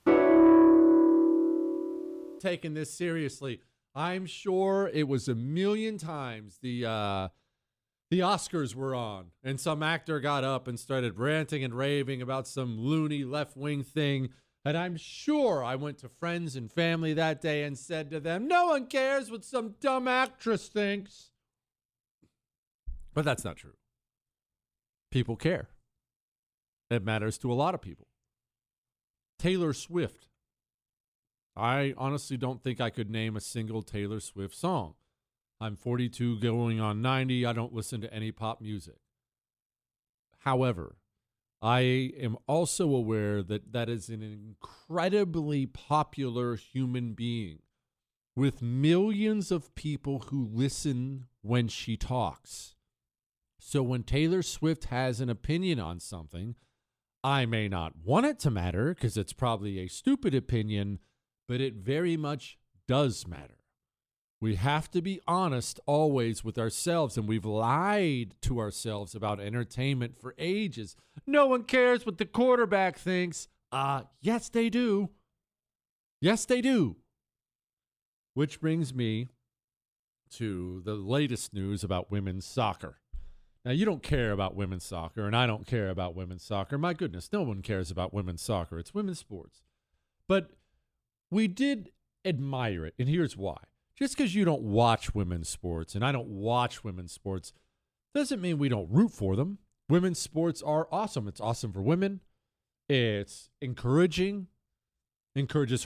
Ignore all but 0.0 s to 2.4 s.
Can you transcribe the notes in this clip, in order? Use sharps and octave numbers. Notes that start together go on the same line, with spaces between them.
D4 E4 F#4 B4 C#5